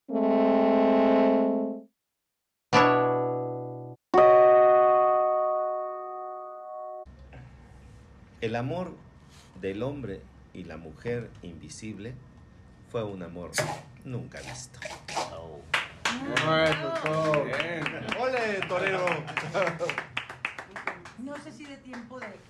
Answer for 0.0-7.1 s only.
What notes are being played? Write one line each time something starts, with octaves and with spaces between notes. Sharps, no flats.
G#3 A3 C4
B2 D4 E4 C#5
F#4 D#5